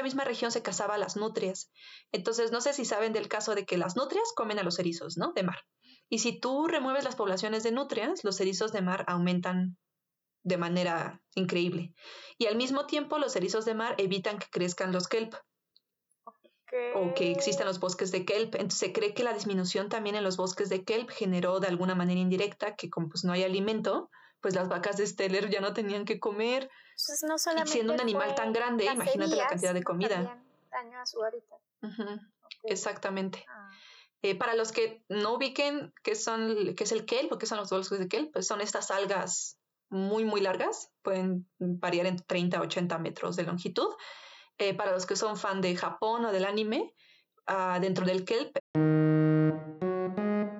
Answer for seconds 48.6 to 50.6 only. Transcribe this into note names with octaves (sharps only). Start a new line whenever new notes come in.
D#3
F#3
G#3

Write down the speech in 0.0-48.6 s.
misma región se cazaba a las nutrias. Entonces, no sé si saben del caso de que las nutrias comen a los erizos, ¿no? De mar. Y si tú remueves las poblaciones de nutrias, los erizos de mar aumentan de manera increíble. Y al mismo tiempo, los erizos de mar evitan que crezcan los kelp o que existan los bosques de kelp. Entonces, se cree que la disminución también en los bosques de kelp generó de alguna manera indirecta que como pues no hay alimento, pues las vacas de Steller ya no tenían que comer. No solamente siendo un animal tan grande, imagínate la cantidad de comida. Daño a su hábitat. Exactamente. Ah, Eh, para los que no ubiquen qué son, qué es el kelp o qué son los bosques de kelp, pues son estas algas muy, muy largas, pueden variar entre 30 a 80 metros de longitud. Eh, para los que son fan de Japón o del anime, ah, dentro del kelp,